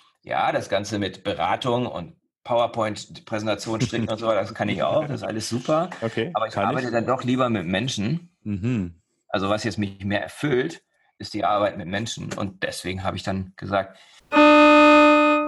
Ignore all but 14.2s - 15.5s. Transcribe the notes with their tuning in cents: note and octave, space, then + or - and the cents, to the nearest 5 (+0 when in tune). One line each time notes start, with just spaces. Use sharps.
D4 +25 D#6 +0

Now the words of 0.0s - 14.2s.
ja, das Ganze mit Beratung und PowerPoint-Präsentation stricken und so, das kann ich auch, das ist alles super. Okay, aber ich arbeite ich? dann doch lieber mit Menschen. Mhm. Also was jetzt mich mehr erfüllt, ist die Arbeit mit Menschen. Und deswegen habe ich dann gesagt,